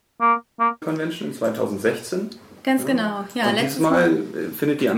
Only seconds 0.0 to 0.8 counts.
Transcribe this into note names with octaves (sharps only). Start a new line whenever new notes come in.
A#3
A#3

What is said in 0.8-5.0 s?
Convention in 2016. Ganz genau. Ja, Und letztes diesmal Mal. äh, findet die an